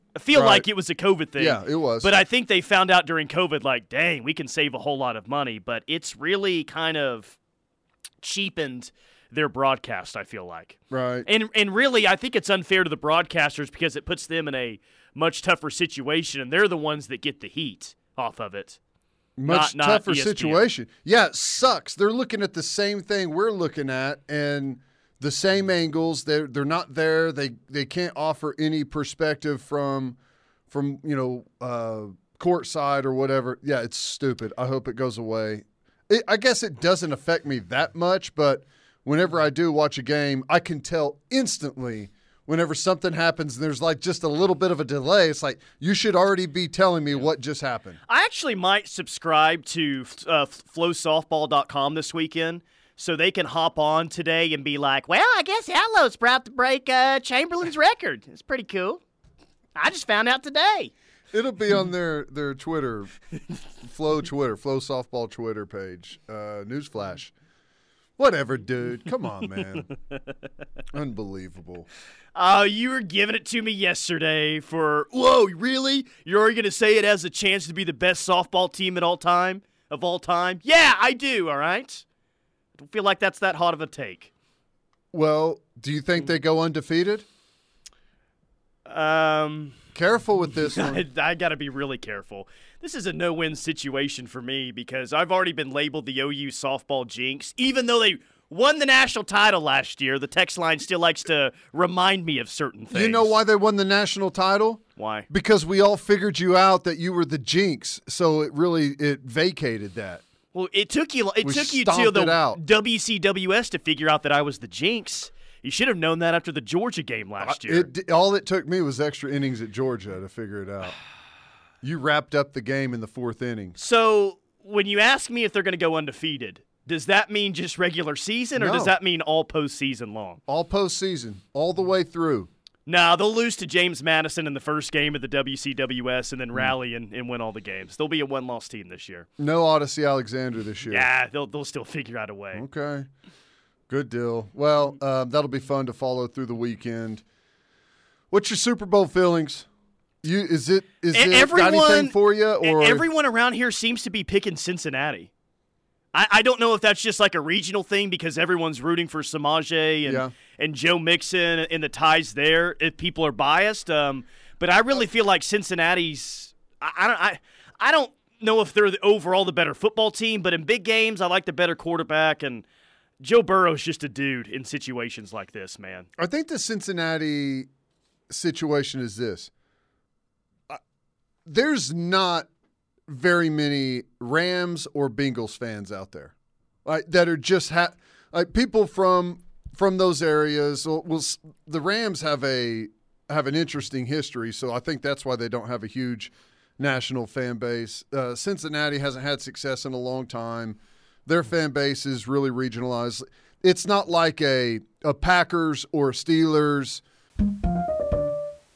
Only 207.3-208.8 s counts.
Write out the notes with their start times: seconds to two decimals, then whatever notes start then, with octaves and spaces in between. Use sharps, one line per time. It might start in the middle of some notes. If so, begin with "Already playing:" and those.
207.39 G#3
207.64 F3 F5
207.75 F5
207.88 D#5
208.00 D5
208.12 D3 D5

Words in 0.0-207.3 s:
I feel Right. like it was a COVID thing. Yeah, it was. But I think they found out during COVID, like, dang, we can save a whole lot of money. But it's really kind of cheapened their broadcast. I feel like. Right. And and really, I think it's unfair to the broadcasters because it puts them in a much tougher situation, and they're the ones that get the heat off of it. Much not- not tougher ESPN. situation. Yeah, it sucks. They're looking at the same thing we're looking at and the same angles. They're they're not there. They they can't offer any perspective from from you know uh, court side or whatever. Yeah, it's stupid. I hope it goes away. It, I guess it doesn't affect me that much, but whenever I do watch a game, I can tell instantly. Whenever something happens, and there's like just a little bit of a delay. It's like you should already be telling me what just happened. I actually might subscribe to uh, flowsoftball.com this weekend so they can hop on today and be like, well, I guess Halo's about to break uh, Chamberlain's record. It's pretty cool. I just found out today. It'll be on their their Twitter, Flow Twitter, Flow Softball Twitter page. Uh, newsflash. Whatever, dude. Come on, man. Unbelievable. Oh, you were giving it to me yesterday for, whoa, really? You're already going to say it has a chance to be the best softball team at all time, of all time? Yeah, I do, all right? Don't feel like that's that hot of a take. Well, do you think they go undefeated? Um, Careful with this I. I got to be really careful. This is a no-win situation for me because I've already been labeled the OU softball jinx, even though they won the national title last year. The text line still likes to remind me of certain things. You know why they won the national title? Why? Because we all figured you out that you were the jinx, so it really it vacated that. Well, it took you. It We took you till the. WCWS to figure out that I was the jinx. You should have known that after the Georgia game uh, last year. It all it took me was extra innings at Georgia to figure it out. You wrapped up the game in the fourth inning. so when you ask me if they're going to go undefeated, does that mean just regular season, or No. does that mean all postseason long? All postseason, all the way through. No, they'll lose to James Madison in the first game of the WCWS and then rally and, and win all the games. They'll be a one loss team this year. No Odicci Alexander this year. Yeah, they'll, they'll still figure out a way. Okay. Good deal. Well, um, that'll be fun to follow through the weekend. What's your Super Bowl feelings? You is it is it everyone anything for you or everyone around here seems to be picking Cincinnati. I, I don't know if that's just like a regional thing because everyone's rooting for Samaje and Yeah. and Joe Mixon and the ties there. If people are biased, um, but I really feel like Cincinnati's. I, I don't. I, I don't know if they're the, overall the better football team, but in big games, I like the better quarterback and. Joe Burrow's just a dude in situations like this, man. I think the Cincinnati situation is this. Uh, There's not very many Rams or Bengals fans out there like, that are just ha- like people from from those areas. Well, s- the Rams have a have an interesting history, so I think that's why they don't have a huge national fan base. Uh, Cincinnati hasn't had success in a long time. Their fan base is really regionalized. It's not like a a Packers or Steelers,